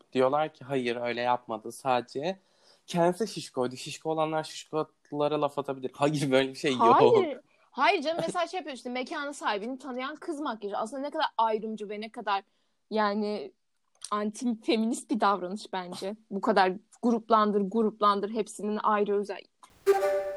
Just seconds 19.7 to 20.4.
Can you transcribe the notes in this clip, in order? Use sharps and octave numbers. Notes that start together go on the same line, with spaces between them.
G4
G5
D5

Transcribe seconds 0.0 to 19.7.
Diyorlar ki hayır öyle yapmadı. Sadece kendisi şişkoydu. Şişko olanlar şişkolara laf atabilir. Hayır böyle bir şey yok. Hayır. Hayır canım mesela şey yapıyor işte mekanın sahibini tanıyan kız makyajı. Aslında ne kadar ayrımcı ve ne kadar yani anti feminist bir davranış bence. Bu kadar gruplandır gruplandır hepsinin ayrı özel.